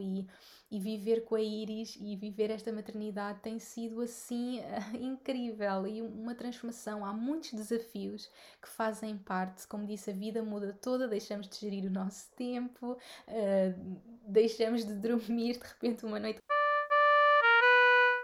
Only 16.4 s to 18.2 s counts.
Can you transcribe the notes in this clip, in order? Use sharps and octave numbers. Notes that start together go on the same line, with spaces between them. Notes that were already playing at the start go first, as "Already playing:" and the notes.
D5
D5
A#4
B4